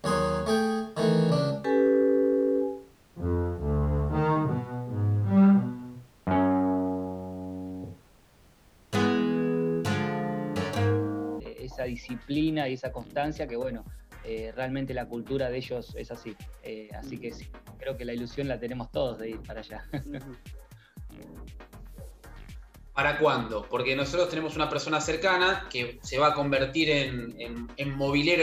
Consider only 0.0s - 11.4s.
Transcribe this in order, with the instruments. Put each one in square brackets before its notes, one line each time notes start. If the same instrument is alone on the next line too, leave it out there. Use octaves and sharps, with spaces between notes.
[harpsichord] D#2 F#3 G#4 C6 D#6
A3 G#4 G5
D#3 E3 A3
C#2 D4
[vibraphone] C#4 G4 A4 B4 G#5
[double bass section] F2
D2
D#3
B2
G#2
G3
B2
[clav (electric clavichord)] F#2 C#4
[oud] E3 G#3 B3
D3 F3 G#3
F#2 D3 C#4
G#2 A#3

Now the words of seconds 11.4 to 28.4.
esa disciplina y esa constancia que, bueno, eh, realmente la cultura de ellos es así. Eh, así que sí, creo que la ilusión la tenemos todos de ir para allá. ¿Para cuándo? Porque nosotros tenemos una persona cercana que se va a convertir en, en- en movilero